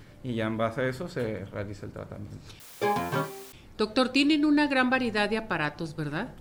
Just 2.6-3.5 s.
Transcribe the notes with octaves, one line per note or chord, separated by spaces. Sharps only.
G#3 G#4 D5
F2
D#3 G3 C#4
G4